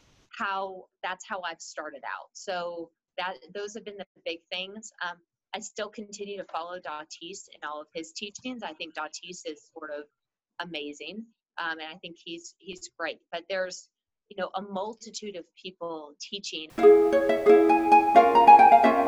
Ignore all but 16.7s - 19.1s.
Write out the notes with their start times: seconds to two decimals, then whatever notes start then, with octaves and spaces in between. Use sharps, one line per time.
16.78 E4 F5
16.83 G#4
17.12 C#5
17.29 E5
17.46 G#4 F5
17.49 E4
17.69 G#5
17.92 G#5
18.14 C#4 F4 A#4 F5
18.35 A#5
18.47 G#5
18.59 G5
18.72 F5
18.83 C#4 F4 A#4 E5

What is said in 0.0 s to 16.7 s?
how that's how I've started out. So that those have been the big things. Um, I still continue to follow Datis in all of his teachings. I think Datis is sort of amazing, um, and I think he's he's great. But there's you know a multitude of people teaching.